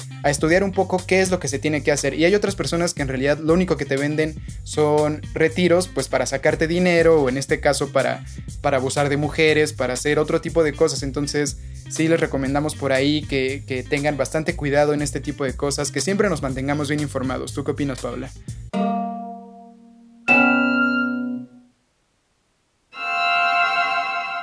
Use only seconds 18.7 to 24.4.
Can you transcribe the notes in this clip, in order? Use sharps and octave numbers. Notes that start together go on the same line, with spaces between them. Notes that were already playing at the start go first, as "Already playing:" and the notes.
G3 A#3
B2 B3 C#4 G5 F6 E7
F5 G5 C6 C#6 E6 F6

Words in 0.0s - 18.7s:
a estudiar un poco qué es lo que se tiene que hacer. Y hay otras personas que en realidad lo único que te venden son retiros, pues para sacarte dinero o en este caso para, para abusar de mujeres, para hacer otro tipo de cosas. Entonces sí les recomendamos por ahí que, tengan bastante cuidado en este tipo de cosas, que siempre nos mantengamos bien informados. ¿Tú qué opinas, Paula?